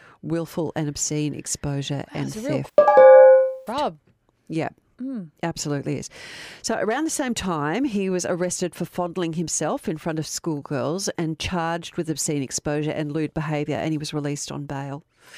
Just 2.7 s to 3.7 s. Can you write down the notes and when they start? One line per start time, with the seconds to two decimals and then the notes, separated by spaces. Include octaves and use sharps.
2.78 D5
2.88 G#5
2.97 C5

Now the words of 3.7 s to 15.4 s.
real grub. Yeah. Hmm. Absolutely is. So, around the same time, he was arrested for fondling himself in front of schoolgirls and charged with obscene exposure and lewd behaviour, and he was released on bail.